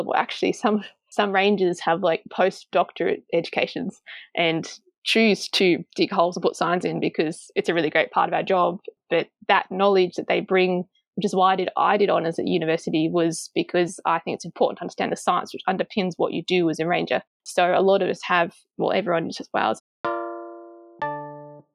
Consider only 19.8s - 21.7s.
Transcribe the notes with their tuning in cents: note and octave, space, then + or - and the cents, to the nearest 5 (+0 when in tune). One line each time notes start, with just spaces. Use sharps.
F4 -35 A#4 +5 D5 -5
D3 +0 D5 +5 A5 +0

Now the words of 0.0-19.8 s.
them, well, actually, some some rangers have like post doctorate educations, and choose to dig holes and put signs in because it's a really great part of our job. But that knowledge that they bring, which is why I did I did honours at university, was because I think it's important to understand the science which underpins what you do as a ranger. So a lot of us have, well, everyone in South Wales